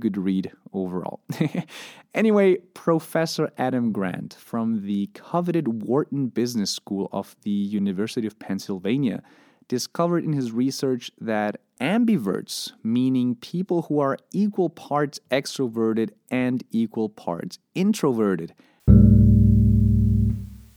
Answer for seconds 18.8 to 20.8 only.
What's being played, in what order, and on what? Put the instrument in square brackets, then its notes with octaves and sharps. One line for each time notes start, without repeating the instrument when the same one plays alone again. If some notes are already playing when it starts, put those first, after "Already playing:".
[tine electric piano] C2 G#2 G3 A3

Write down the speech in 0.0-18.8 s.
good read overall. anyway, Professor Adam Grant from the coveted Wharton Business School of the University of Pennsylvania discovered in his research that ambiverts, meaning people who are equal parts extroverted and equal parts introverted,